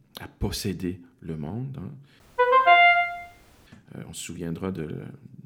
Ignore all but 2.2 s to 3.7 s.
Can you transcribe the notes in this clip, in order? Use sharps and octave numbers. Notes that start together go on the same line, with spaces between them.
B4
C5
F5